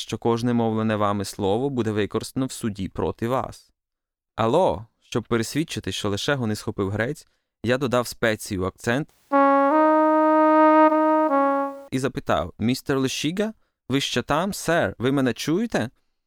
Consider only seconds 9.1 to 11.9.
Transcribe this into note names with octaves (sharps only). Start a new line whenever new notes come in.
C#4
D#4
D#4
C#4